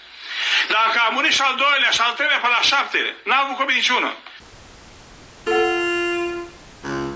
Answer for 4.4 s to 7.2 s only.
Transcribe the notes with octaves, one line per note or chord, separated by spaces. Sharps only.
F4 A4 F#5
C#2